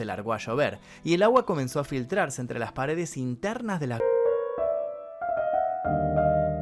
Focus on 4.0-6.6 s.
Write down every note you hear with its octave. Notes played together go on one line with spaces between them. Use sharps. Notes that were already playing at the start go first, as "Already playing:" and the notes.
Already playing: A#4 C5
B4 C#5
D5 E5
F5
E5
D#5 F5
E5 F#5
D#2 D3 G3 A#3 D#5 F5
D#5 F5